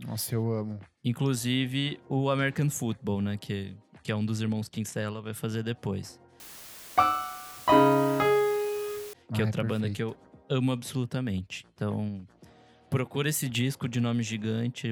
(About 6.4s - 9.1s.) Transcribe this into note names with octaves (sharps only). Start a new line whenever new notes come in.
F#5 D6 E6
C#3 D#4 D#5 B5
G#4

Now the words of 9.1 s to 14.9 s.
Que é Ai, outra banda perfeito. que eu amo absolutamente. Então, procura esse disco de nome gigante.